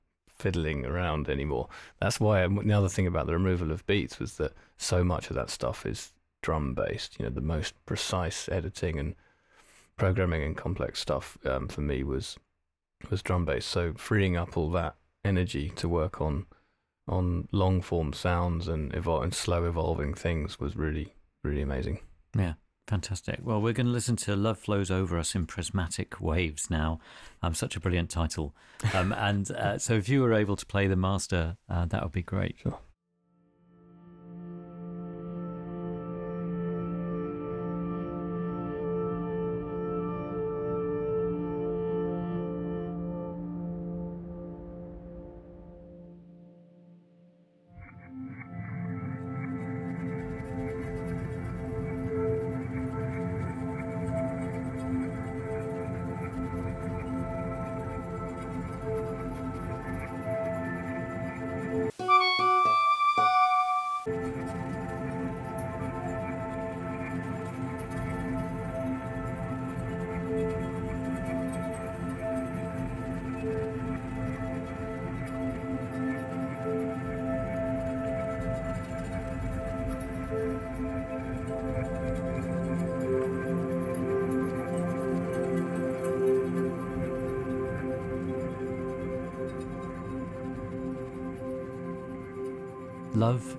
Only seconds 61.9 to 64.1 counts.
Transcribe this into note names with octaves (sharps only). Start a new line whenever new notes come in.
F#4
D6
C#6
F#4 D6
E5
F#5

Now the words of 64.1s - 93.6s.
Love